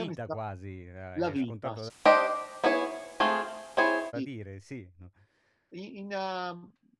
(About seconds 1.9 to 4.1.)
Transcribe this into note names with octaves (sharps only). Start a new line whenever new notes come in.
D4 G4 C5 D#5
B3 E4 G#4 C#5
A3 C4 F4 G#4
C4 E4 G#4 C#5